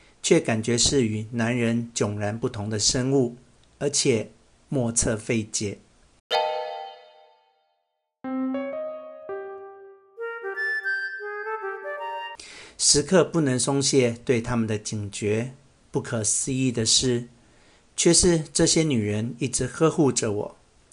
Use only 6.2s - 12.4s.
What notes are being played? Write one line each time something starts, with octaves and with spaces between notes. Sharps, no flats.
A#4 B4 D#5 F5 G5 A5
C4
C#5
D#5
G4
A#4
G4
A6
G6
G#4
A4
G4
D5
A#5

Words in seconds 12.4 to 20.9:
时刻不能松懈对他们的警觉。不可思议的是。却是这些女人一直呵护着我，